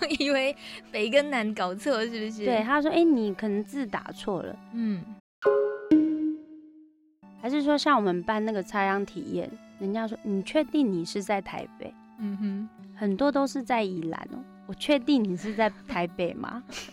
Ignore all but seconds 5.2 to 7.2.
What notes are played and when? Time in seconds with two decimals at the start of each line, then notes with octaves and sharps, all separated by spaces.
5.42 G#4 C#5 C6 D#6 F6 F#6
5.91 D#4